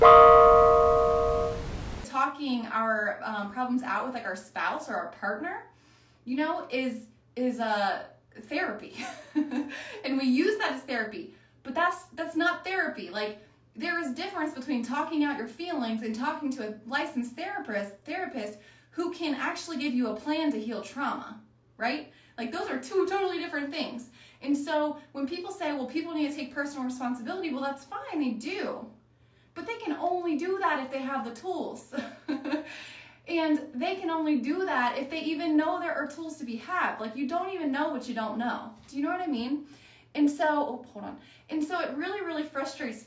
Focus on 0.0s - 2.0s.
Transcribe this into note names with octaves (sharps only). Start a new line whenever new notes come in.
A#4 D#5 F5 C6 C#6 D#6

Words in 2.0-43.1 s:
talking our um, problems out with like our spouse or our partner you know, is is a therapy. and we use that as therapy. But that's that's not therapy. Like there is difference between talking out your feelings and talking to a licensed therapist therapist who can actually give you a plan to heal trauma, right? Like those are two totally different things. And so when people say, well, people need to take personal responsibility, well, that's fine, they do. But they can only do that if they have the tools. and they can only do that if they even know there are tools to be had. Like you don't even know what you don't know. Do you know what I mean? And so, oh, hold on. And so it really, really frustrates